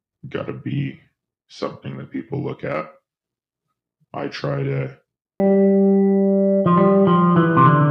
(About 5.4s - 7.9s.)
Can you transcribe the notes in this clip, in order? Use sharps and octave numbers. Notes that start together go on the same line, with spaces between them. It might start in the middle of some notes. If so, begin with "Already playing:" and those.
Already playing: G3
F3
G3
F3
E3
C3
D3